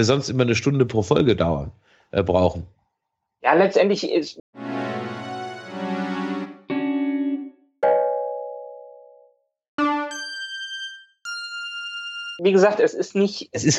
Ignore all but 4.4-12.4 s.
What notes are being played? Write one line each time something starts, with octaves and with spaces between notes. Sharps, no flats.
G#2 B2 A3 C#4 F4 F#4
F#5
F#3 G3 C#4 D4 F#4
C#4 D4 F#4
B4 C#5 D#5 G#5
D4
G6
F6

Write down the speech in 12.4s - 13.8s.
wie gesagt, es ist nicht. Es ist